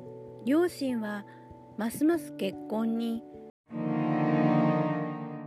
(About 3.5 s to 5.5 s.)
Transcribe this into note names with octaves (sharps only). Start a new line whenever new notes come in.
D3 D#3 F3 A#3 D#4